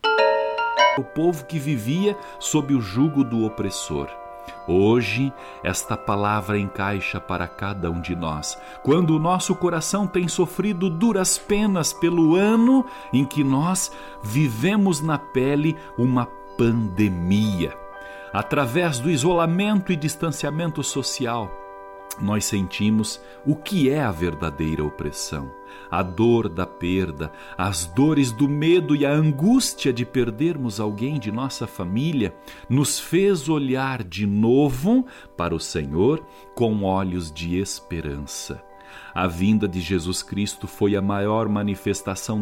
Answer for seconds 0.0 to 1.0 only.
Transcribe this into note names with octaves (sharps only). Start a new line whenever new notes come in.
A4 A5 F6
C#5 D#5 A#5 D#7
A#5 F6
D5 D#5 F5 B5 G6 C#7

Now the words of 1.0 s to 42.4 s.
o povo que vivia sob o jugo do opressor. Hoje, esta palavra encaixa para cada um de nós. Quando o nosso coração tem sofrido duras penas pelo ano em que nós vivemos na pele uma pandemia. Através do isolamento e distanciamento social, nós sentimos o que é a verdadeira opressão, a dor da perda, as dores do medo e a angústia de perdermos alguém de nossa família, nos fez olhar de novo para o Senhor com olhos de esperança. A vinda de Jesus Cristo foi a maior manifestação